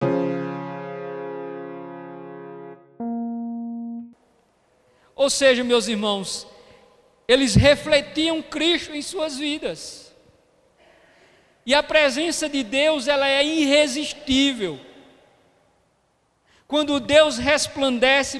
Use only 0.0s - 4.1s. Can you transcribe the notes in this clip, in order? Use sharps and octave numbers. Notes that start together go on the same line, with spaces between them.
C#3 F3
A#3